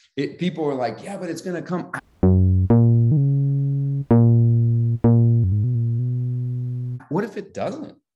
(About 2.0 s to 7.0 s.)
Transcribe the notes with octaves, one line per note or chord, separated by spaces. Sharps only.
F#2
A#2
D#3
C#3
A#2
A#2
F#2
G#2
B2
A#2
B2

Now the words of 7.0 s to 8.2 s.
What if it doesn't?